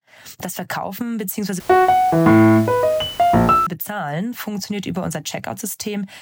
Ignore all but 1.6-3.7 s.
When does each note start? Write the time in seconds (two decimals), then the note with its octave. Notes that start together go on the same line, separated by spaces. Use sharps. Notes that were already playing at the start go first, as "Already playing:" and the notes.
1.69 F#4
1.88 F#5
2.12 E3
2.26 A2
2.68 B4
2.83 D#5
3.00 F#7
3.20 F5
3.33 A#1
3.49 E6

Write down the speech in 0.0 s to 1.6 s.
Das Verkaufen bzw.